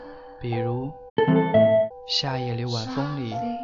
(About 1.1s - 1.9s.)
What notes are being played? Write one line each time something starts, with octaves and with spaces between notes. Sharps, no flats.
A4
E3 G3 C4
A4
A2 E5